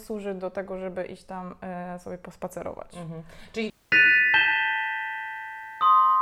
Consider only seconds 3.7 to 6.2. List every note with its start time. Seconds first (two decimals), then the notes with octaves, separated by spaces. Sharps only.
3.92 F#6 A6 B6 D#7 F7
4.34 A5 G6 A#6 E7 G7
5.81 C6 D#6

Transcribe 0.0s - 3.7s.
służy do tego, żeby iść tam e, sobie pospacerować. Mhm. Czyli